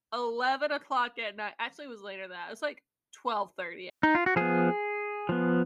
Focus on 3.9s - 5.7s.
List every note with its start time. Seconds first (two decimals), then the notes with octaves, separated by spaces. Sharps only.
4.03 D#4
4.15 F4
4.26 F#4
4.36 F3 B3 G#4
5.29 F3 B3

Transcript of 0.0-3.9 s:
11 o'clock at night. Actually, it was later than that. It was like 12.30